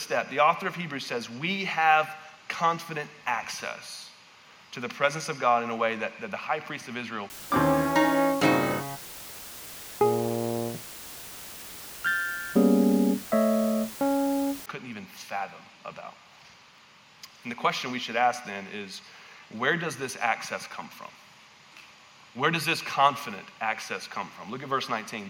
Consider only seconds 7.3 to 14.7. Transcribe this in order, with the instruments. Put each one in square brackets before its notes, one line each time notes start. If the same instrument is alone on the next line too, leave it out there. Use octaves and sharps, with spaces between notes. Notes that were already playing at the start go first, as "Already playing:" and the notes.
[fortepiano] D#2 C4 D6 [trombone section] E3 C#4
[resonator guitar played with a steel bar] D#4 [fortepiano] A#5
[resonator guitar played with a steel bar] G2 D#4 F#4 [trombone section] A#2 C4 [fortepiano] C#3
[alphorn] A#2 [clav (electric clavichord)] G#4
[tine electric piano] F6 G6 A6
G3 A#3 B3 C#4 G#4
A3 C#5 D#5 E5
C#4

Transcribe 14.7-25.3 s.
couldn't even fathom about. And the question we should ask then is where does this access come from? Where does this confident access come from? Look at verse 19.